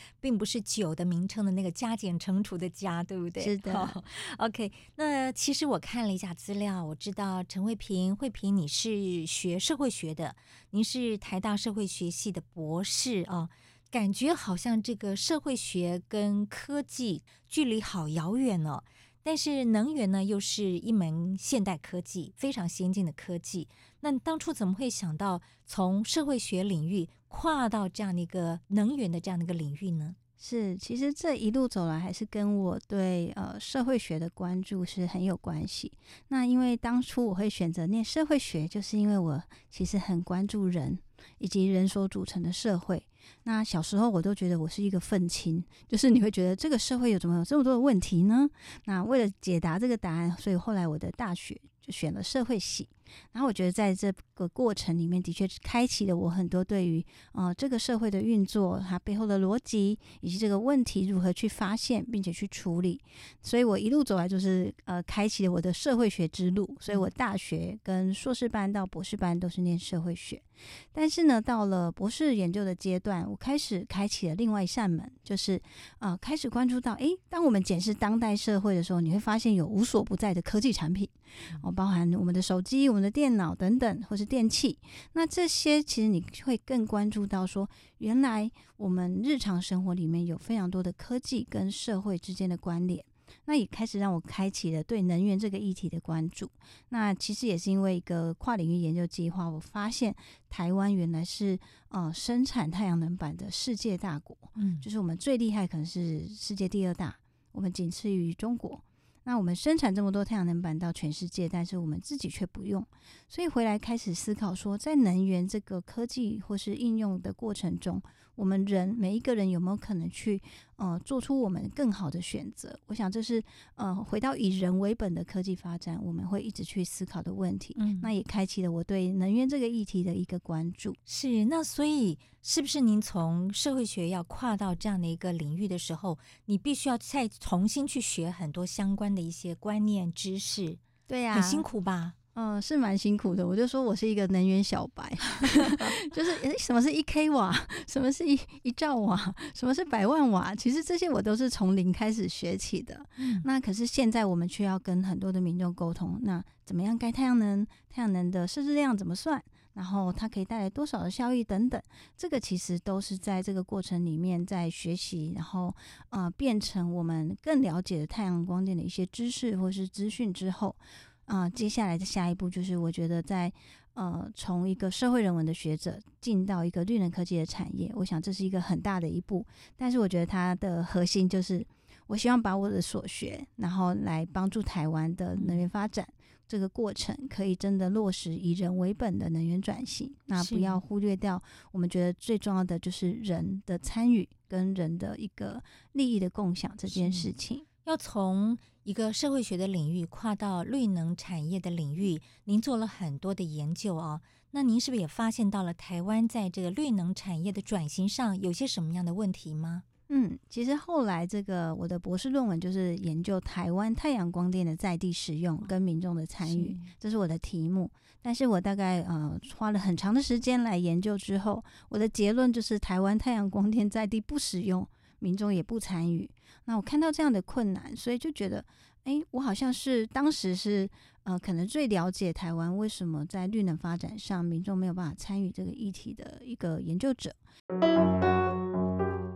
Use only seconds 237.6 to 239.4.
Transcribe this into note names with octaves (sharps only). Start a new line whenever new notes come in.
F#3
E4
F#2
F#3 F#4
F#3
F#2
F#3 G4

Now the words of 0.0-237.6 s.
并不是酒的名称的那个加减乘除的加，对不对？是的。Oh, OK，那其实我看了一下资料，我知道陈慧萍，慧萍你是学社会学的，您是台大社会学系的博士啊，感觉好像这个社会学跟科技距离好遥远哦。但是能源呢，又是一门现代科技，非常先进的科技。那当初怎么会想到从社会学领域跨到这样的一个能源的这样的一个领域呢？是，其实这一路走来，还是跟我对呃社会学的关注是很有关系。那因为当初我会选择念社会学，就是因为我其实很关注人。以及人所组成的社会。那小时候我都觉得我是一个愤青，就是你会觉得这个社会有怎么有这么多的问题呢？那为了解答这个答案，所以后来我的大学就选了社会系。然后我觉得在这个过程里面，的确开启了我很多对于呃这个社会的运作，它背后的逻辑，以及这个问题如何去发现并且去处理。所以我一路走来就是呃开启了我的社会学之路。所以我大学跟硕士班到博士班都是念社会学。但是呢，到了博士研究的阶段。段，我开始开启了另外一扇门，就是呃，开始关注到，诶，当我们检视当代社会的时候，你会发现有无所不在的科技产品，哦，包含我们的手机、我们的电脑等等，或是电器。那这些其实你会更关注到说，原来我们日常生活里面有非常多的科技跟社会之间的关联。那也开始让我开启了对能源这个议题的关注。那其实也是因为一个跨领域研究计划，我发现台湾原来是呃生产太阳能板的世界大国，嗯，就是我们最厉害，可能是世界第二大，我们仅次于中国。那我们生产这么多太阳能板到全世界，但是我们自己却不用，所以回来开始思考说，在能源这个科技或是应用的过程中，我们人每一个人有没有可能去呃做出我们更好的选择？我想这是呃回到以人为本的科技发展，我们会一直去思考的问题。嗯，那也开启了我对能源这个议题的一个关注。是，那所以是不是您从社会学要跨到这样的一个领域的时候，你必须要再重新去学很多相关的一些观念知识，对呀、啊，很辛苦吧？嗯，是蛮辛苦的。我就说我是一个能源小白，就是什么是一 k 瓦，什么是一一兆瓦，什么是百万瓦，其实这些我都是从零开始学起的。嗯、那可是现在我们却要跟很多的民众沟通，那怎么样盖太阳能？太阳能的设置量怎么算？然后它可以带来多少的效益等等，这个其实都是在这个过程里面在学习，然后呃变成我们更了解的太阳光电的一些知识或是资讯之后。啊、呃，接下来的下一步就是，我觉得在呃，从一个社会人文的学者进到一个绿能科技的产业，我想这是一个很大的一步。但是我觉得它的核心就是，我希望把我的所学，然后来帮助台湾的能源发展这个过程，可以真的落实以人为本的能源转型。那不要忽略掉，我们觉得最重要的就是人的参与跟人的一个利益的共享这件事情。要从一个社会学的领域跨到绿能产业的领域，您做了很多的研究哦。那您是不是也发现到了台湾在这个绿能产业的转型上有些什么样的问题吗？嗯，其实后来这个我的博士论文就是研究台湾太阳光电的在地使用跟民众的参与，是这是我的题目。但是我大概呃花了很长的时间来研究之后，我的结论就是台湾太阳光电在地不使用。民众也不参与，那我看到这样的困难，所以就觉得，哎，我好像是当时是呃，可能最了解台湾为什么在绿能发展上民众没有办法参与这个议题的一个研究者。